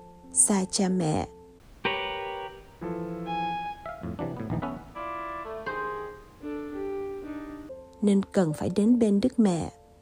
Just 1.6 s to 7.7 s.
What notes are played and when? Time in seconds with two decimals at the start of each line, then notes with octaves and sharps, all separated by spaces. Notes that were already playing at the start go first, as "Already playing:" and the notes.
1.85 G4 A#4 B4 C#5
2.81 E3 F3 A4
3.27 G#5
3.86 E5 F5
4.03 F2 A2
4.19 C3 E3 F#3 D4
4.37 A2 B3
4.50 A#1 E2 E3 D#4
4.62 B3 C#4 A4 B4 E5
4.95 E4 F4 D5
5.45 A3
5.66 D#3 G4 G#4 C5
6.41 D4 A4
6.74 G4
7.23 D4 D#4